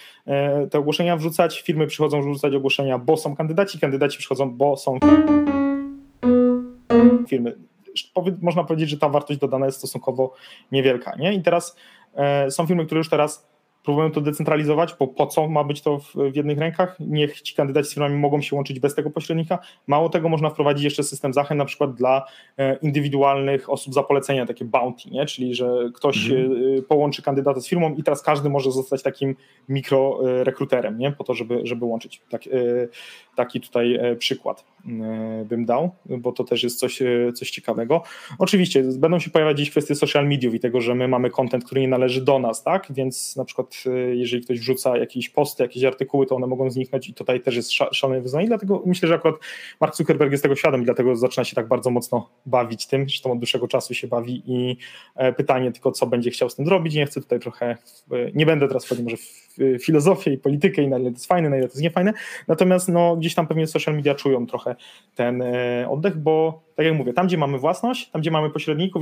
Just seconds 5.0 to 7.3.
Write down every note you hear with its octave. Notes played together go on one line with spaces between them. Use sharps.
D4
D#4
D4
C#4
B3
A#3
B3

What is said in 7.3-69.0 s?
firmy. Można powiedzieć, że ta wartość dodana jest stosunkowo niewielka. Nie? I teraz e, są firmy, które już teraz próbują to decentralizować, bo po co ma być to w, w, jednych rękach? Niech ci kandydaci z firmami mogą się łączyć bez tego pośrednika. Mało tego, można wprowadzić jeszcze system zachęt na przykład dla e, indywidualnych osób za polecenia, takie bounty, nie? czyli że ktoś mhm. e, połączy kandydata z firmą i teraz każdy może zostać takim mikrorekruterem, nie? po to, żeby, żeby łączyć. Tak, e, taki tutaj e, przykład e, bym dał, bo to też jest coś, e, coś ciekawego. Oczywiście będą się pojawiać dziś kwestie social mediów i tego, że my mamy content, który nie należy do nas, tak? Więc na przykład jeżeli ktoś wrzuca jakieś posty, jakieś artykuły, to one mogą zniknąć i tutaj też jest szalone wyzwanie. Dlatego myślę, że akurat Mark Zuckerberg jest tego świadom i dlatego zaczyna się tak bardzo mocno bawić tym, zresztą od dłuższego czasu się bawi i pytanie tylko, co będzie chciał z tym zrobić. Nie chcę tutaj trochę, nie będę teraz wchodził może w filozofię i politykę i na ile to jest fajne, na ile to jest niefajne, natomiast no, gdzieś tam pewnie social media czują trochę ten e, oddech, bo tak jak mówię, tam gdzie mamy własność, tam gdzie mamy pośredników